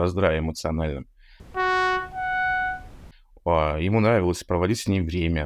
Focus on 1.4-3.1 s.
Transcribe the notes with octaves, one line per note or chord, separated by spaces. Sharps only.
F#4
F#5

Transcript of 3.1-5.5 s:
А, ему нравилось проводить с ним время.